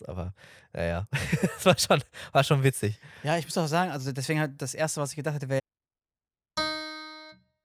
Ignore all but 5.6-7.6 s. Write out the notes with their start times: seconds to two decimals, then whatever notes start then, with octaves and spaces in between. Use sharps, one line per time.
6.57 D#4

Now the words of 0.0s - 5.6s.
Aber naja, das war schon, war schon witzig. Ja, ich muss auch sagen, also deswegen halt das erste, was ich gedacht hätte, wäre